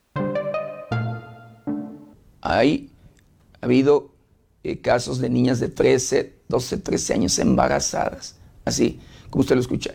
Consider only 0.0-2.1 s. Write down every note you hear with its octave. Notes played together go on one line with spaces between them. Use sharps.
D3 G3 C5
D5
D#5
A#2 A3 F5
D3 A3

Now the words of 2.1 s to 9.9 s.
hay ha habido eh, casos de niñas de 13, 12, 13 años embarazadas, así como usted lo escucha.